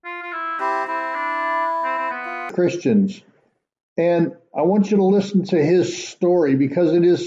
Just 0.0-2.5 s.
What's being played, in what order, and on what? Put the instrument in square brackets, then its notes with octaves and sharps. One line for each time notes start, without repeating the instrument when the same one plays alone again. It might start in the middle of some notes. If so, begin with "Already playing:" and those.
[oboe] F4
F4
E4
[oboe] C4 [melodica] E4 G4
[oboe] C4 [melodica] E4
[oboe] D4
C4
C4
B3
[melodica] F4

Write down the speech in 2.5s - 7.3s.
Christians. And I want you to listen to his story because it is